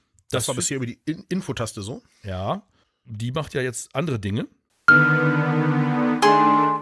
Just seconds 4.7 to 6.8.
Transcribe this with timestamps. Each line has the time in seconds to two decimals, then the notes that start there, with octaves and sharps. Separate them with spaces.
4.88 D3 D#3 B3 F6
6.22 D#3 A3 D4 G#4 C6